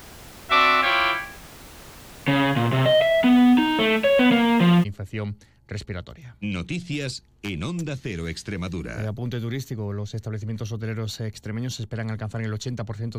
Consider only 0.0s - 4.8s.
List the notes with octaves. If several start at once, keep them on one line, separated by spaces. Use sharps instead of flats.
C4 D4 F#4 E5 D6
E4 F4 C#5 G5 D6
C#3
A#2
C3
D#5
E5
B3
D#4
A3
C#5
B3
A#3
F3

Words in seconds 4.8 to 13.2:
infección respiratoria. Noticias en Onda Cero Extremadura. El apunte turístico. Los establecimientos hoteleros extremeños esperan alcanzar el 80%